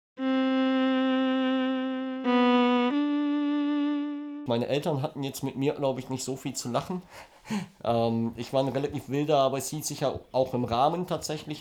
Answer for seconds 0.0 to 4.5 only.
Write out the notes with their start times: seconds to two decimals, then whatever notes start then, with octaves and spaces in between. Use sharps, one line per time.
0.20 C4
2.25 B3
2.94 D4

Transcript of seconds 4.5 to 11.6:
Meine Eltern hatten jetzt mit mir, glaube ich, nicht so viel zu lachen. Ähm, ich war ein relativ wilder, aber es hielt sich ja auch im Rahmen tatsächlich